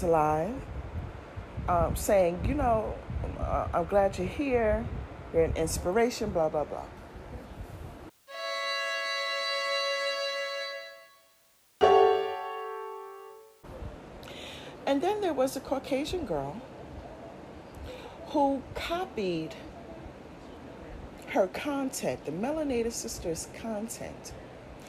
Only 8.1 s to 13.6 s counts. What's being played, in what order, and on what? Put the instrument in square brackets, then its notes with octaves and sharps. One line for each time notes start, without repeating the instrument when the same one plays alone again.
[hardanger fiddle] C#5 E5
[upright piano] G4 A4 C#5 [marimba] F#5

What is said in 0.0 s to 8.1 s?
live um, saying, you know, uh, I'm glad you're here, you're an inspiration, blah, blah, blah.